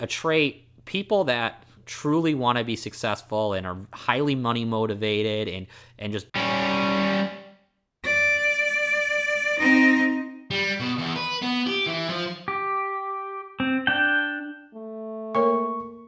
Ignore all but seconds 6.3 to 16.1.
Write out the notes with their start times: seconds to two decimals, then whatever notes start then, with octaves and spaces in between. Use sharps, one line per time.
6.36 G3 C#4
8.04 D5
9.59 C4 D#4
10.51 G3
10.80 B2
10.99 E2
11.16 B4
11.42 B3
11.67 G4
11.87 E3
12.09 F3
12.48 G4
13.60 C4
13.87 D4 G5
14.75 A3
15.35 A#3 A#4 C#5 C#6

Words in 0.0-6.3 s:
a trait: people that truly want to be successful and are highly money motivated and and just